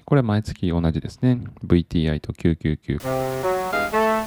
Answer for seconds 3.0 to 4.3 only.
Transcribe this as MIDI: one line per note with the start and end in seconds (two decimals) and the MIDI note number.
3.04 3.41 48
3.43 3.69 54
3.72 3.86 40
3.72 3.86 43
3.72 3.86 56
3.72 3.86 68
3.72 3.86 77
3.93 4.20 57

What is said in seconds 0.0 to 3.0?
これは毎月同じですね。VTI と999。